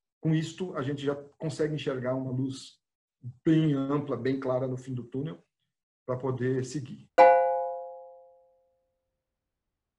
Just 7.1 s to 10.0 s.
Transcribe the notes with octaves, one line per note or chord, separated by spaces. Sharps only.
C5 F5 F#5 G#5 B5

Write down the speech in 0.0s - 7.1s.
com isto a gente já consegue enxergar uma luz bem ampla, bem clara no fim do túnel para poder seguir.